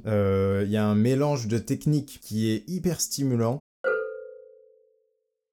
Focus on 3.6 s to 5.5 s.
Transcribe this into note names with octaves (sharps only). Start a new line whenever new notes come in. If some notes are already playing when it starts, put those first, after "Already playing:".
A4 B4 C5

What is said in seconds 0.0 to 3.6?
Euh, il y a un mélange de techniques qui est hyper stimulant.